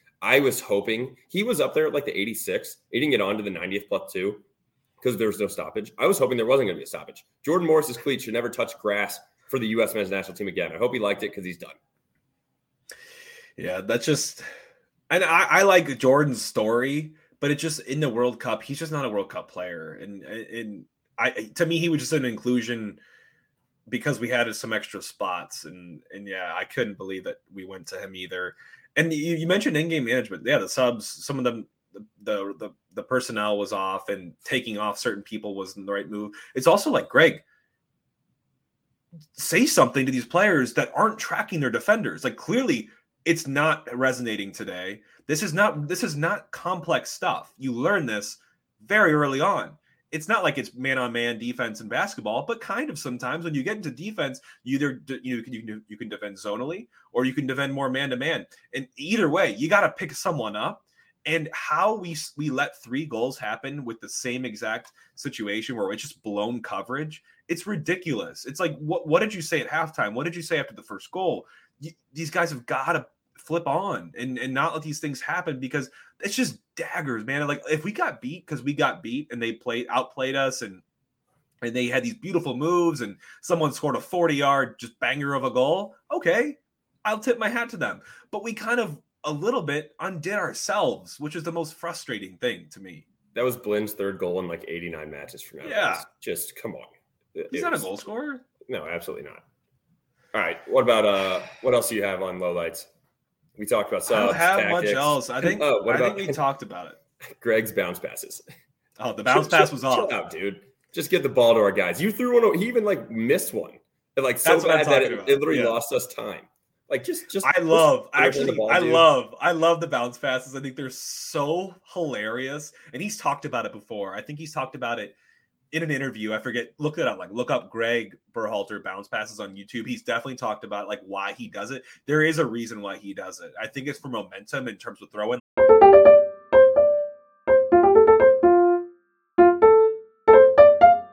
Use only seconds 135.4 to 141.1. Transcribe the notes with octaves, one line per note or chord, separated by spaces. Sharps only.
C5
A4
G4
D5
D5
C5
D5
C5
F4
G4
A4
A4
C5
F4
F4
A4
A4
C5
D5
F5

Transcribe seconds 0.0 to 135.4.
I was hoping he was up there at like the 86. He didn't get on to the 90th plus two because there was no stoppage. I was hoping there wasn't going to be a stoppage. Jordan Morris's cleats should never touch grass for the U.S. men's national team again. I hope he liked it because he's done. Yeah, that's just, and I, I like Jordan's story, but it just in the World Cup, he's just not a World Cup player, and and I to me he was just an inclusion because we had some extra spots, and and yeah, I couldn't believe that we went to him either. And you, you mentioned in-game management, yeah, the subs, some of them the, the the the personnel was off and taking off certain people was the right move. It's also like Greg, say something to these players that aren't tracking their defenders. Like clearly it's not resonating today. This is not this is not complex stuff. You learn this very early on. It's not like it's man on man defense in basketball, but kind of sometimes when you get into defense, you either you can you can, you can defend zonally or you can defend more man to man. And either way, you got to pick someone up. And how we we let three goals happen with the same exact situation where it's just blown coverage it's ridiculous. It's like what what did you say at halftime? What did you say after the first goal? You, these guys have got to flip on and and not let these things happen because it's just daggers man like if we got beat because we got beat and they played outplayed us and and they had these beautiful moves and someone scored a 40 yard just banger of a goal okay i'll tip my hat to them but we kind of a little bit undid ourselves, which is the most frustrating thing to me. That was Blind's third goal in like 89 matches from now. Yeah. Just come on. He's it not was, a goal scorer? No, absolutely not. All right. What about uh what else do you have on low lights? We talked about subs, I don't have tactics. much else. I think oh, I about, think we talked about it. Greg's bounce passes. Oh, the bounce chill, pass was chill, off. Chill out, dude. Just get the ball to our guys. You threw one. He even like missed one. And like so That's bad that it, it, literally yeah. lost us time. Like just just I love actually I dude. love I love the bounce passes. I think they're so hilarious. And he's talked about it before. I think he's talked about it in an interview. I forget. Look it up. Like look up Greg Berhalter bounce passes on YouTube. He's definitely talked about like why he does it. There is a reason why he does it. I think it's for momentum in terms of throwing.